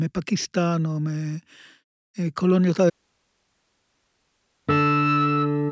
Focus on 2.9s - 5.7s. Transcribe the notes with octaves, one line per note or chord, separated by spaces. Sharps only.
D3 E6